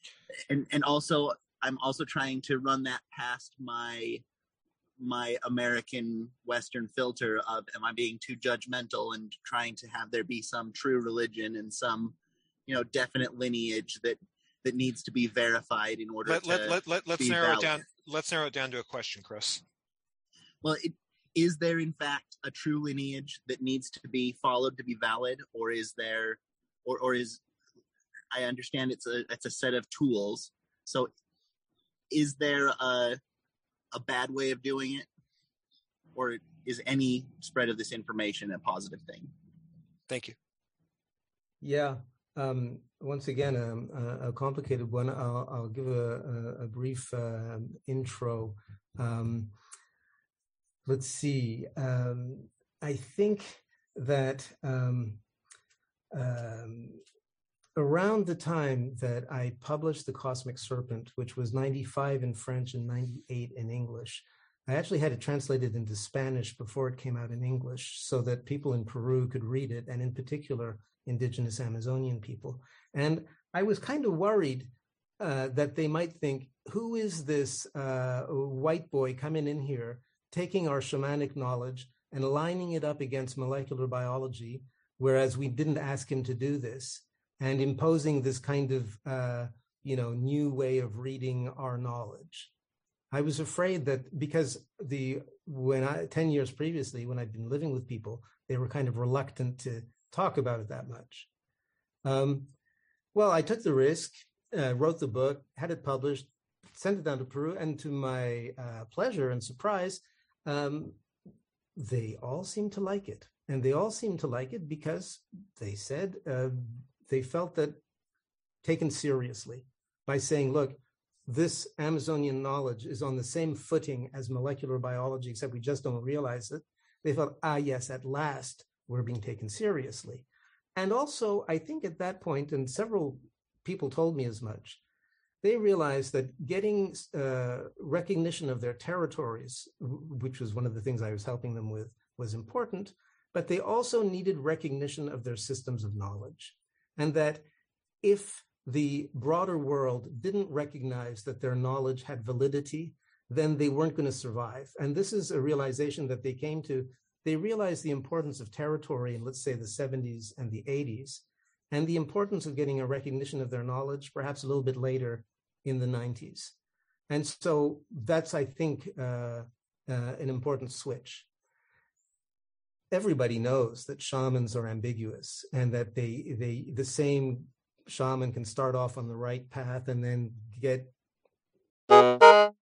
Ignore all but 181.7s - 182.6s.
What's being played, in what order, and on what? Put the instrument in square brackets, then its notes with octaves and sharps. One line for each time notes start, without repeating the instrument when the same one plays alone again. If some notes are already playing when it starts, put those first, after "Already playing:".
[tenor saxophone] B2 [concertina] G#4
[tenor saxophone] G#3 [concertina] A#4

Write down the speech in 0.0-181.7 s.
and and also I'm also trying to run that past my my American Western filter of am I being too judgmental and trying to have there be some true religion and some you know definite lineage that that needs to be verified in order let, to let, let, let, let's narrow valid. it down let's narrow it down to a question chris Well, it, is there in fact a true lineage that needs to be followed to be valid, or is there, or or is I understand it's a it's a set of tools. So, is there a a bad way of doing it, or is any spread of this information a positive thing? thank you Yeah. Um, once again, um, a, a complicated one. I'll, I'll give a, a, a brief um intro. Um, let's see. Um, I think that um, um, around the time that I published The Cosmic Serpent, which was 95 in French and 98 in English, I actually had it translated into Spanish before it came out in English so that people in Peru could read it, and in particular, indigenous Amazonian people. And I was kind of worried uh, that they might think, who is this uh, white boy coming in here, taking our shamanic knowledge and lining it up against molecular biology, whereas we didn't ask him to do this, and imposing this kind of uh, you know new way of reading our knowledge. I was afraid that because the when I ten years previously, when I'd been living with people, they were kind of reluctant to talk about it that much. Um, well, I took the risk, uh, wrote the book, had it published, sent it down to Peru, and to my uh, pleasure and surprise, um, they all seemed to like it, and they all seemed to like it because they said uh, they felt that taken seriously by saying, "Look, this Amazonian knowledge is on the same footing as molecular biology, except we just don't realize it." They felt, "Ah, yes, at last we're being taken seriously," and also I think at that point, and several people told me as much they realized that getting uh, recognition of their territories, which was one of the things I was helping them with, was important, but they also needed recognition of their systems of knowledge. And that if the broader world didn't recognize that their knowledge had validity, then they weren't going to survive. And this is a realization that they came to. They realized the importance of territory in, let's say, the 70s and the 80s, and the importance of getting a recognition of their knowledge perhaps a little bit later in the 90s. And so that's, I think, uh, uh, an important switch. Everybody knows that shamans are ambiguous and that they, they, the same shaman can start off on the right path and then get